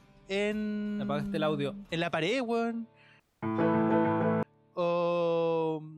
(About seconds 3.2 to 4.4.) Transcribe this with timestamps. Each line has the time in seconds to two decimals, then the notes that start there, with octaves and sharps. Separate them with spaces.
3.42 A2
3.58 E3 A3 E4 B4
3.74 A2
3.89 E3 A3 E4 B4
4.04 A2
4.20 E3 A3 E4 B4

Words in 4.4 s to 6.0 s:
O,